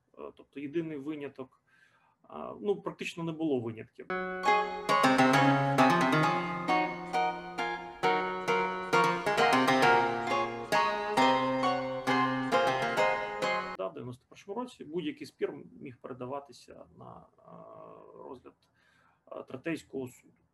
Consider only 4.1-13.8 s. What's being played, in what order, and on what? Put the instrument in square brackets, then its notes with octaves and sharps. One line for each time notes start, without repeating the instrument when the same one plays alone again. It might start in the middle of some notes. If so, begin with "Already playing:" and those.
Already playing: [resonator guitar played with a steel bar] F#3
[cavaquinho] G#4 D#5 G#5 C#6
[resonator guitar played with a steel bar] G#3 [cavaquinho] C#5 G#5 C#6
[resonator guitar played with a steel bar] C3 C4
C3 C4
[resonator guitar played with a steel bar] C#3 C#4 [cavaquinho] D#4 G#4 C5
[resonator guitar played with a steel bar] C3 C4 [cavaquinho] C#5 G#5 D#6
[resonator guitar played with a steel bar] F3
C3
D#3
[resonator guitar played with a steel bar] F3 [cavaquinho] C#5 G#5 D#6
[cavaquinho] D#4 F#4 C#5
A#4 D#5 F#5
F4 A#4 F5 G#5
[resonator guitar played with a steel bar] F#3 [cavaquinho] D#4 F#4 A#4
[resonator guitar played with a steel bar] F#3 [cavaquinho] F4 A#4 F5
[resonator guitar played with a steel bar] F3 [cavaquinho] A#4 F5 A#5 C#6
[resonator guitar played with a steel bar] F3
G#3
[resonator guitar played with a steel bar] A#2 A#3 [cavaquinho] A#4 D#5 F#5 C6
[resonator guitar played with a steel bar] C3 C4
C3 C4
[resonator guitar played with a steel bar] A#2 A#3 [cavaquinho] F#4 A#4 D#5
[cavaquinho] F4 G#4 C#5
[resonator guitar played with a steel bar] G#3 [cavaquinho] G#4 D#5 A#5 C#6
[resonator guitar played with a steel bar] C3 C4 [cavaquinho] C5 D#5 A#5
[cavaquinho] C#5 F#5 C#6
[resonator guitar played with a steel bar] C3 C4 [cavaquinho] G#4 C5 F#5 C6
[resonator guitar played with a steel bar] A#2 A#3 [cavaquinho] F4 G#4 C5
[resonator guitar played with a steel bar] C3 C4
A#2 A#3
[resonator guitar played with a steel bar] G#3 [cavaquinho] C5 D#5 F#5 A#5
[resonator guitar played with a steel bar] F#3 [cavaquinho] C5 D#5 G#5 C6